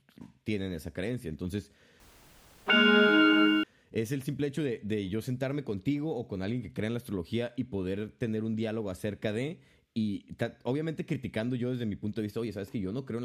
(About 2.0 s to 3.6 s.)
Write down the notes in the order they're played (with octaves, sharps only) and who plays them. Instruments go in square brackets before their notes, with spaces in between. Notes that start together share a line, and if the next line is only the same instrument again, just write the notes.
[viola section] G#3 [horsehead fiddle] A#3 [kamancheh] F6 [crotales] F#6 C#7 F7
[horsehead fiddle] D#4